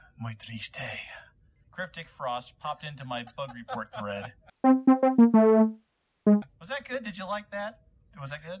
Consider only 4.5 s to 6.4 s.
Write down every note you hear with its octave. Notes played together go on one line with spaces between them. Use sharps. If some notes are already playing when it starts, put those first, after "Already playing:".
C4
C4
C4
A#3
A3
G#3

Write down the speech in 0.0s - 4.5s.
muy triste. Cryptic Frost popped into my bug report thread.